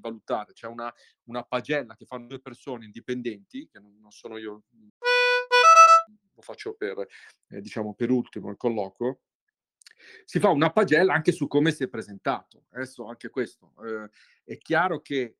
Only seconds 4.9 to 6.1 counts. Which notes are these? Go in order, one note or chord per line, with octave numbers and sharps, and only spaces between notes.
B4
B4
E5
E5
E5